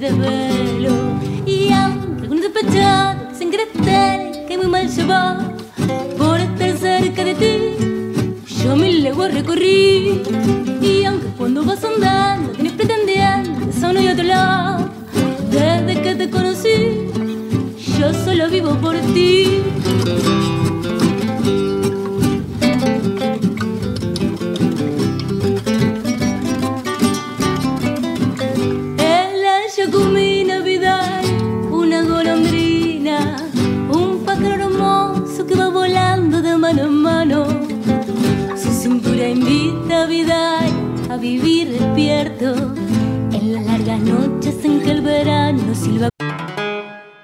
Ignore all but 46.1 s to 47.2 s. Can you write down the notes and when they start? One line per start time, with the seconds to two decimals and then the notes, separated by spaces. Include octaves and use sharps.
46.20 D3
46.29 F#2
46.39 E2
46.48 F#3
46.57 G#3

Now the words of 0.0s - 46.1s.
desvelo. Y aunque algún despechado que muy mal se va por estar cerca de ti. Yo mil leguas recorrí y aunque cuando vas andando tienes pretendiendo eso no hay otro lado. Desde que te conocí, yo solo vivo por ti. Va